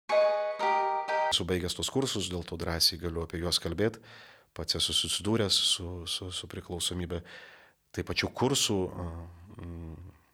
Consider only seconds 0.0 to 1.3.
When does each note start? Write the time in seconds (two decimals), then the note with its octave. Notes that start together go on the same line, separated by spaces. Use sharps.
0.09 G#4 B4 D#5 C#6
0.59 G4 A#4 D#5
1.08 G4 A#4 D#5 G5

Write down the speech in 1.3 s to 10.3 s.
esu baigęs tos kursus, dėl to drąsiai galiu apie juos kalbėti, pats esu susidūręs su, su, su priklausomybė. Tai pačių kursų